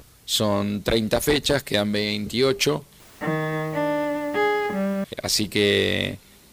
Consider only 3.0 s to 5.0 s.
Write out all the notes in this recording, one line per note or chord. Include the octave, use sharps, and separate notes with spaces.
D#3
D4
G#4
G3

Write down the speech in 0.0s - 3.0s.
son 30 fechas, quedan 28,